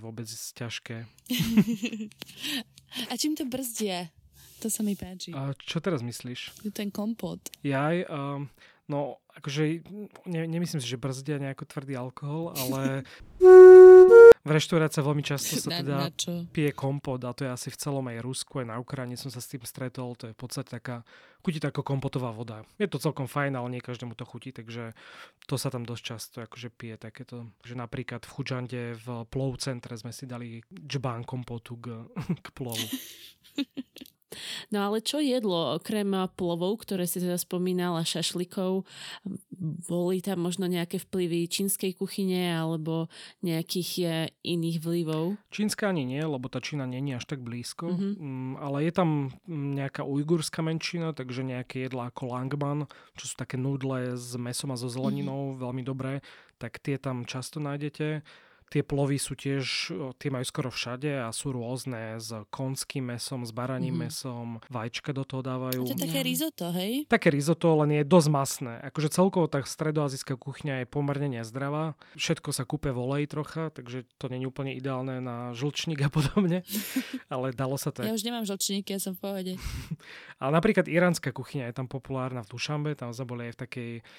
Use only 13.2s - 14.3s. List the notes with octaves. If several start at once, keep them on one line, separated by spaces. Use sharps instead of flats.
F#4
A#4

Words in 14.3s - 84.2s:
v reštaurácii veľmi často sa teda na, na pije kompot a to je asi v celom aj Rusku, aj na Ukrajine som sa s tým stretol, to je v podstate taká, chutí to ako kompotová voda. Je to celkom fajn, ale nie každému to chutí, takže to sa tam dosť často akože pije takéto, že napríklad v Chudžande v plov centre sme si dali džbán kompotu k, k plovu. No ale čo jedlo, okrem plovov, ktoré si teda spomínala, šašlikov, boli tam možno nejaké vplyvy čínskej kuchyne alebo nejakých iných vlivov? Čínska ani nie, lebo tá Čína není až tak blízko, mm-hmm. ale je tam nejaká ujgurská menšina, takže nejaké jedlá ako langman, čo sú také nudle s mesom a so zeleninou, mm-hmm. veľmi dobré, tak tie tam často nájdete. Tie plovy sú tiež, tie majú skoro všade a sú rôzne s konským mesom, s baraním mm. mesom, vajčka do toho dávajú. A to je také risotto, hej? Také risotto, len je dosť masné. Akože celkovo tá stredoazijská kuchňa je pomerne nezdravá. Všetko sa kúpe v oleji trocha, takže to nie je úplne ideálne na žlčník a podobne. Ale dalo sa to. Ja už nemám žlčník, ja som v pohode. Ale napríklad iránska kuchyňa je tam populárna v Dušambe, tam sme boli aj v takej